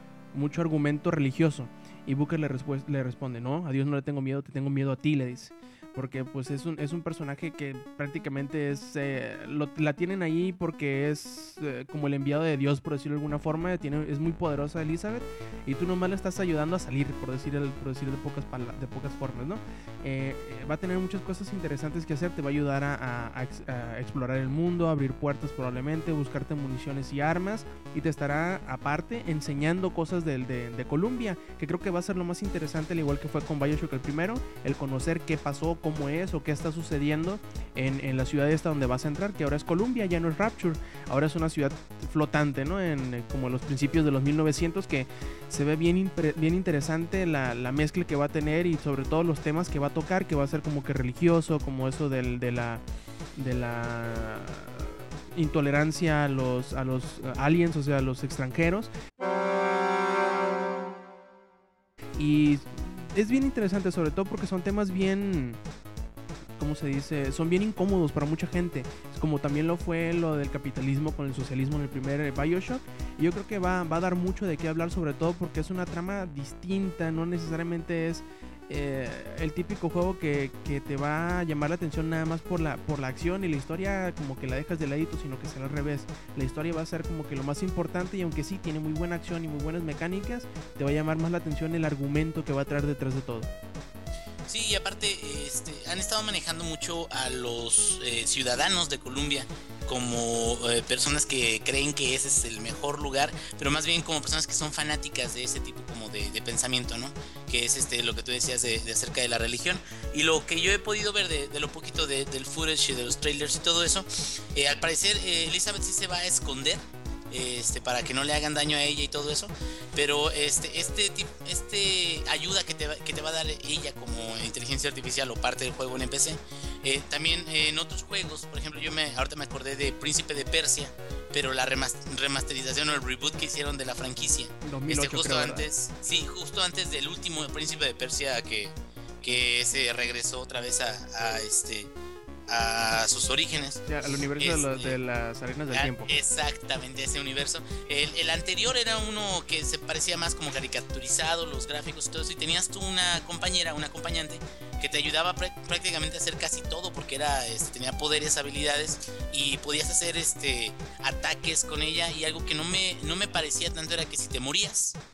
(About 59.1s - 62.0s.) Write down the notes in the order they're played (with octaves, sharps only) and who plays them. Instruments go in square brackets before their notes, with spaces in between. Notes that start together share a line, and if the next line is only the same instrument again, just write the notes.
[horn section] F#3 G3 C4